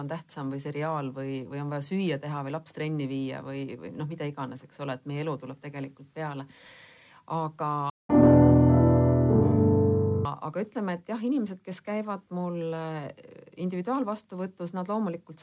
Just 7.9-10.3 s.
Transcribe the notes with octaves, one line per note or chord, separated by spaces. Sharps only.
E2 B2 D4
E4
G2 D3 A3